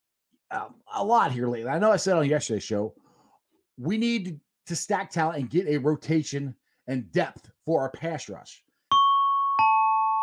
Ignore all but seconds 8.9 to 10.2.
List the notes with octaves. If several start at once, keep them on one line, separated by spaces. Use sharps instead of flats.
C#6
A5